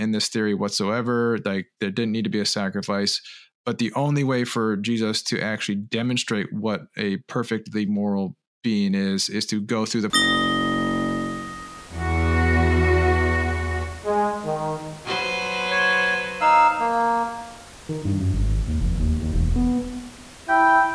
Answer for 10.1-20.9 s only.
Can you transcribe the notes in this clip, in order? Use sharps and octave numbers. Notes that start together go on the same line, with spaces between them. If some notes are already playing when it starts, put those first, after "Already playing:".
F#1 D#6 A#6 G7
E2 F#4
G#3
D#3
F#3 B4 C5
C#5
D#4 F5 E6
A#3
D#3
G2
F#2
G#1
D#2
F1
D#2
D#2
E1
B3
E4 G5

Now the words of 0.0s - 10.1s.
in this theory whatsoever like there didn't need to be a sacrifice but the only way for Jesus to actually demonstrate what a perfectly moral being is, is to go through the